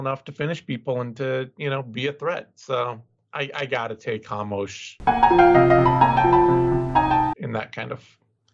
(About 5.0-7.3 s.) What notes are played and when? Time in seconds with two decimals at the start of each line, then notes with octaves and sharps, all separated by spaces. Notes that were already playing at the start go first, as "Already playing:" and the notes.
5.07 A#3 F#5 G#5
5.23 G#5 A#5
5.30 F3
5.39 F5 G5
5.54 C3 D#5 F5
5.70 D#5 F5
5.78 C3
5.85 A5 B5
6.01 A#3 G#5 A#5
6.17 G5 A5
6.24 F3
6.32 A5 B5
6.48 C3
6.72 C3
6.95 D#4 G#5 A#5
7.11 G5 A5